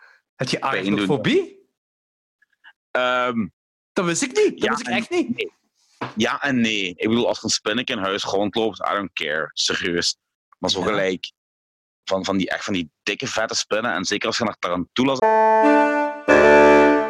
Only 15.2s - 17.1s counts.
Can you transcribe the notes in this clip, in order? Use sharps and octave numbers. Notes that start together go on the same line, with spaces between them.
A3
D4
D2 G#2 D4
A3